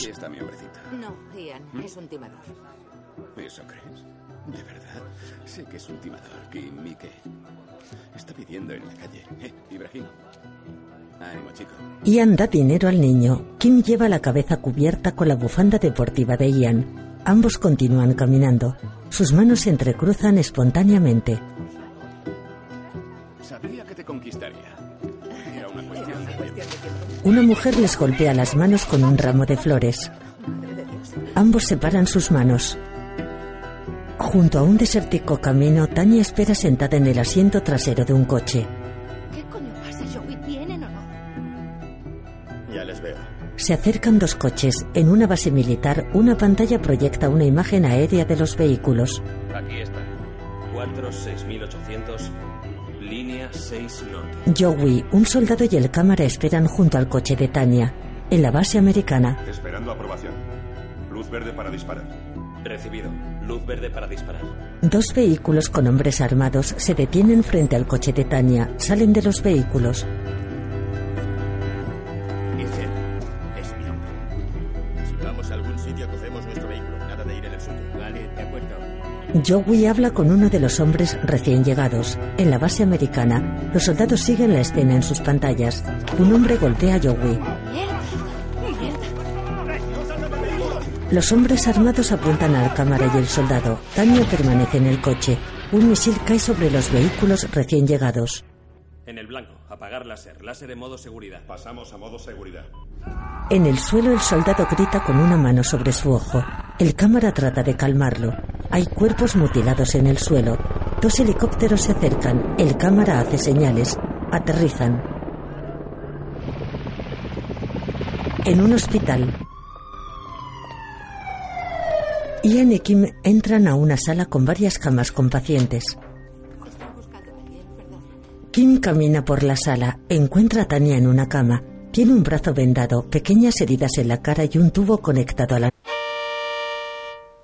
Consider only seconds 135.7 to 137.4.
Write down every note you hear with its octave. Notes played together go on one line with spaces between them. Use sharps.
A#4 D5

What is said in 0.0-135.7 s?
Aquí está mi hombrecito. No, Ian, es un timador. ¿Eso crees? De verdad. Sé que es un timador. Kim, ¿y qué? Está pidiendo en la calle. Eh, Ibrahim. Ánimo, chico. Ian da dinero al niño. Kim lleva la cabeza cubierta con la bufanda deportiva de Ian. Ambos continúan caminando. Sus manos se entrecruzan espontáneamente. Sabía que te conquistaría. Una mujer les golpea las manos con un ramo de flores. Ambos separan sus manos. Junto a un desértico camino, Tania espera sentada en el asiento trasero de un coche. ¿Qué coño pasa, Joey? ¿Vienen o no? Ya les veo. Se acercan dos coches. En una base militar, una pantalla proyecta una imagen aérea de los vehículos. Aquí está. 46800, línea 6 norte. Joey, un soldado y el cámara esperan junto al coche de Tania. En la base americana, Esperando aprobación. Luz verde para disparar. Recibido. Luz verde para disparar. dos vehículos con hombres armados se detienen frente al coche de Tania. Salen de los vehículos. Joey habla con uno de los hombres recién llegados. En la base americana, los soldados siguen la escena en sus pantallas. Un hombre golpea a Joey. Los hombres armados apuntan al cámara y el soldado. Tania permanece en el coche. Un misil cae sobre los vehículos recién llegados. En el blanco. Apagar láser. Láser en modo seguridad. Pasamos a modo seguridad. En el suelo el soldado grita con una mano sobre su ojo. El cámara trata de calmarlo. Hay cuerpos mutilados en el suelo. Dos helicópteros se acercan. El cámara hace señales. Aterrizan. En un hospital. Ian y Kim entran a una sala con varias camas con pacientes. Kim camina por la sala, encuentra a Tania en una cama. Tiene un brazo vendado, pequeñas heridas en la cara y un tubo conectado a la